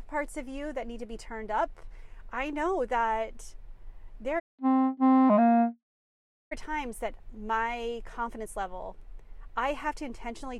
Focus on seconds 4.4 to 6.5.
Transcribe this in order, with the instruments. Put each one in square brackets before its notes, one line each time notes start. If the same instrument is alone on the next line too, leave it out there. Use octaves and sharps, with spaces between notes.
[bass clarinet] C4
C4
G#3
A#3